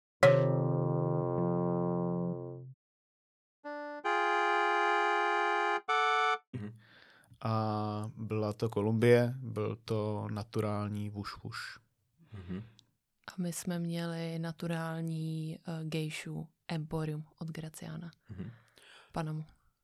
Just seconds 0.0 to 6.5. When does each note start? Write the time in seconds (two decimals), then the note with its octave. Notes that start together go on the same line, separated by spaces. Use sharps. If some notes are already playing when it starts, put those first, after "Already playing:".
0.23 F2 C3 D#3 C#5
1.38 F3
3.65 D4
4.04 F4 G#4 G5
5.89 A4 F#5 D6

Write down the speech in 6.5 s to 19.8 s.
Mm-hmm. A byla to Kolumbie, byl to naturální vuš vuš. Mm-hmm. A my jsme měli naturální uh, gejšu Emporium od Graciana. Mm-hmm. Panamu.